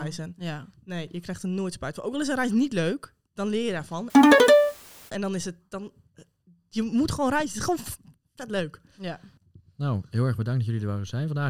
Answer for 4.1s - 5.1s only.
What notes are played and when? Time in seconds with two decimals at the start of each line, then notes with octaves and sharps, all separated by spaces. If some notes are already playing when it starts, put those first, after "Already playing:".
4.15 C#4
4.23 D4
4.31 C#5
4.40 B4
4.48 D5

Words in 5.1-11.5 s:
En dan is het dan. Je moet gewoon reizen. Het is gewoon vet leuk. ja. Nou, heel erg bedankt dat jullie er waren zijn vandaag.